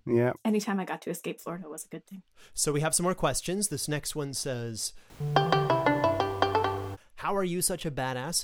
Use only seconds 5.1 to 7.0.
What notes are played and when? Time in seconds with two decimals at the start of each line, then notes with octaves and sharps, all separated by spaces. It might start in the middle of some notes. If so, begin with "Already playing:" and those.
5.20 D3
5.36 G4
5.44 E3
5.52 D3 G4
5.70 C3 E4
5.86 C3 D4
6.04 G2 E4
6.20 G4
6.42 G4
6.55 A4
6.64 G4